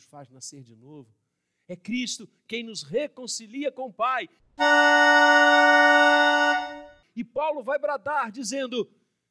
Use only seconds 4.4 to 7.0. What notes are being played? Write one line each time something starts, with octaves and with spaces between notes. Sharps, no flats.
D4 F#5 A#5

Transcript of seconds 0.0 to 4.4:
faz nascer de novo. É Cristo quem nos reconcilia com o Pai.